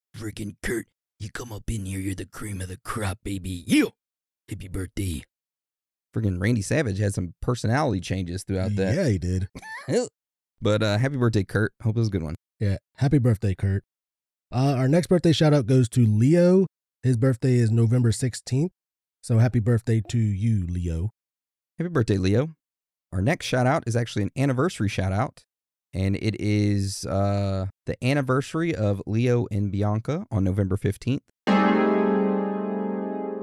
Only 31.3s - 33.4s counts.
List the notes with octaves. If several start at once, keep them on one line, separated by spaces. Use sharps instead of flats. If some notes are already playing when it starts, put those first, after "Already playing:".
G3 A3 C4 D#4 G#4